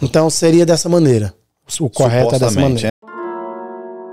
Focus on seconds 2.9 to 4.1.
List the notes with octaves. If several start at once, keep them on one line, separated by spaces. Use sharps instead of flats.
A3
F4
A#3
E4
F#3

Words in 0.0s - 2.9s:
Então seria dessa maneira. O correto é dessa maneira.